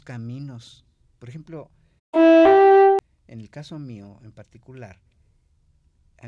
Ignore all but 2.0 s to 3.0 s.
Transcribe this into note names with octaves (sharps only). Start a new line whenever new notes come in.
E4
G4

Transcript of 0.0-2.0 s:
caminos. Por ejemplo,